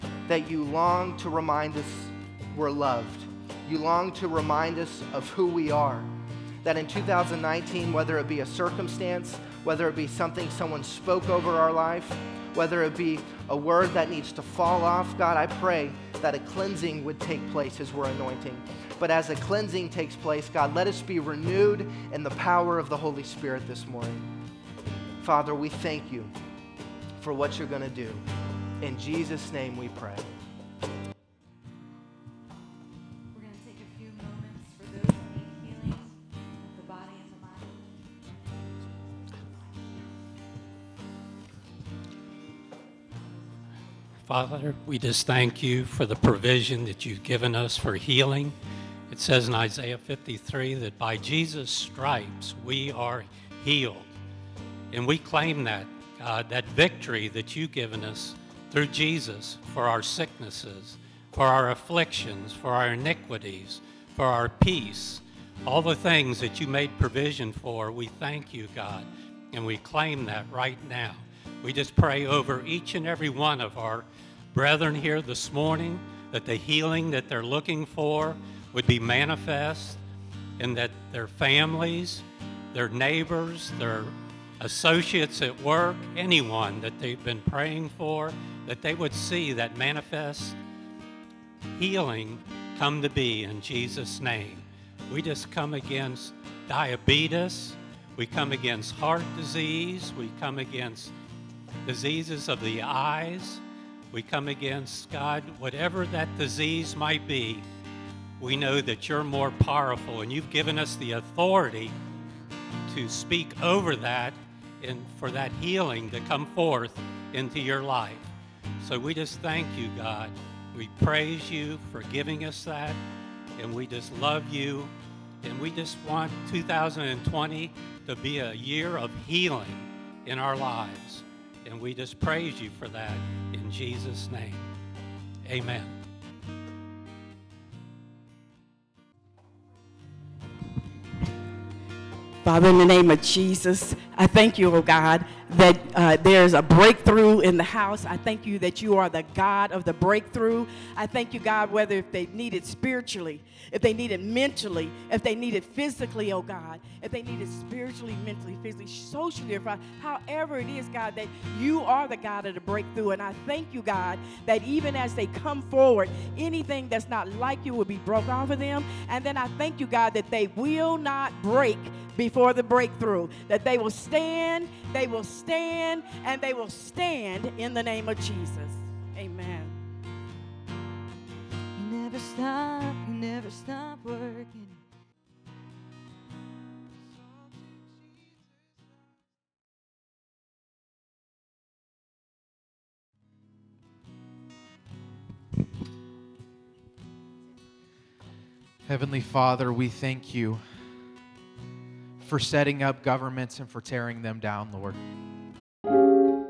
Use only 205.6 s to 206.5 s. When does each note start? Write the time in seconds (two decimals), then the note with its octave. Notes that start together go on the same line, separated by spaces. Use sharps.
205.84 G#4
205.87 F5
205.90 C#4
205.92 G4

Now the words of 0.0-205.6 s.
that you long to remind us we're loved. You long to remind us of who we are. That in 2019, whether it be a circumstance, whether it be something someone spoke over our life, whether it be a word that needs to fall off, God, I pray that a cleansing would take place as we're anointing. But as a cleansing takes place, God, let us be renewed in the power of the Holy Spirit this morning. Father, we thank you for what you're going to do. In Jesus' name we pray. We're going to take a few moments for those that need healing of the body and the mind. Father, we just thank you for the provision that you've given us for healing. It says in Isaiah 53 that by Jesus' stripes we are healed. And we claim that, God, that victory that you've given us through Jesus for our sicknesses, for our afflictions, for our iniquities, for our peace, all the things that you made provision for, we thank you, God, and we claim that right now. We just pray over each and every one of our brethren here this morning that the healing that they're looking for would be manifest and that their families, their neighbors, their associates at work, anyone that they've been praying for, that they would see that manifest healing come to be in Jesus' name. We just come against diabetes, we come against heart disease, we come against diseases of the eyes, we come against, God, whatever that disease might be. We know that you're more powerful and you've given us the authority to speak over that and for that healing to come forth into your life. So we just thank you, God. We praise you for giving us that, and we just love you. And we just want 2020 to be a year of healing in our lives. And we just praise you for that in Jesus' name. Amen. Father, in the name of Jesus, I thank you, oh God, that uh, there's a breakthrough in the house. I thank you that you are the God of the breakthrough. I thank you, God, whether if they need it spiritually, if they need it mentally, if they need it physically, oh God, if they need it spiritually, mentally, physically, socially, I, however it is, God, that you are the God of the breakthrough. And I thank you, God, that even as they come forward, anything that's not like you will be broke off of them. And then I thank you, God, that they will not break before the breakthrough, that they will stand, they will stand, and they will stand in the name of Jesus. Amen. You never stop, you never stop working. Heavenly Father, we thank you for setting up governments and for tearing them down, Lord.